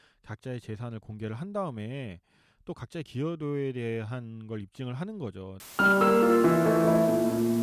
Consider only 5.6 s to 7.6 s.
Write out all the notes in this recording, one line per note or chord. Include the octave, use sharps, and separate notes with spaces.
G3 F6
A#3 E6
F4
E3
A3
E4
A#2
A#2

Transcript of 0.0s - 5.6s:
각자의 재산을 공개를 한 다음에 또 각자의 기여도에 대한 걸 입증을 하는 거죠.